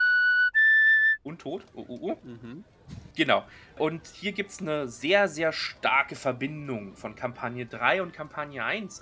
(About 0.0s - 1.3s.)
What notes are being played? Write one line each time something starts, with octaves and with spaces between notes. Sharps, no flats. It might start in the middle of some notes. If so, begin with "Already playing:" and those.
Already playing: F#6
A6